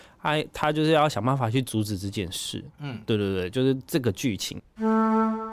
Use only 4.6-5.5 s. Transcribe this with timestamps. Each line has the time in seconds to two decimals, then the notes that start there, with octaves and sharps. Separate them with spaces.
4.78 A3